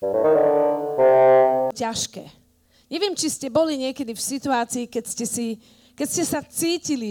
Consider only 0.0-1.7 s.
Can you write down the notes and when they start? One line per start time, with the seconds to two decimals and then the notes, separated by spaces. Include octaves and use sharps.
0.02 G2
0.13 A2
0.24 D#3
0.35 D3
0.98 C3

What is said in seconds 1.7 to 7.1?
ťažké. Neviem, či ste boli niekedy v situácii, keď ste si keď ste sa cítili,